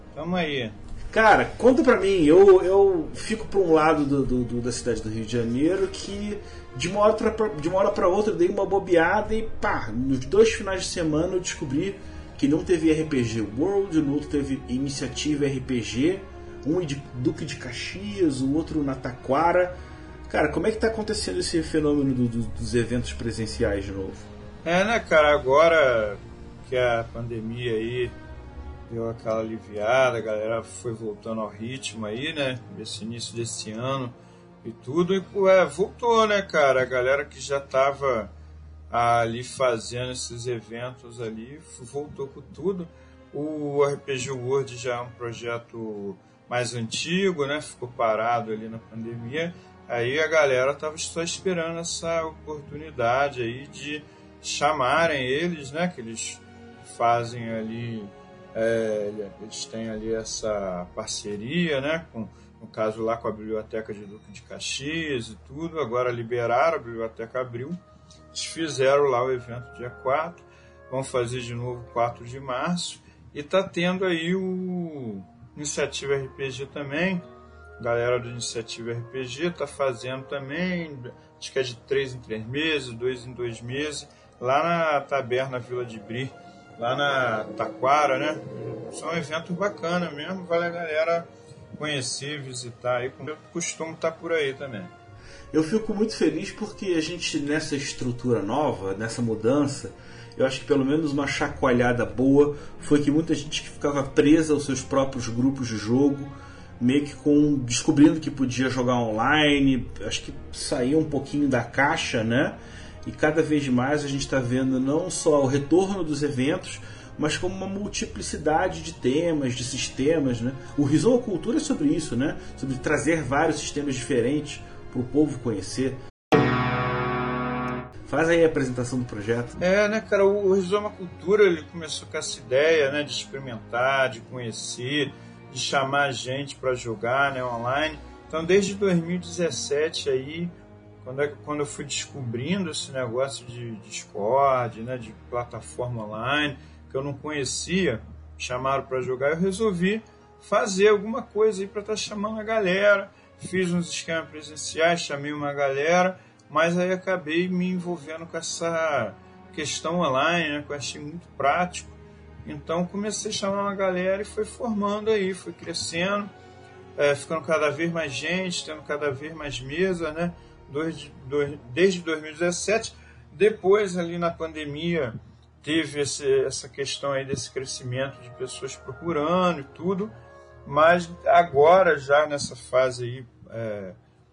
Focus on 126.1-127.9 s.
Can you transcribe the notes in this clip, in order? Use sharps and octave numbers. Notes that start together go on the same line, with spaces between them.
C#2 B2 D3 A#6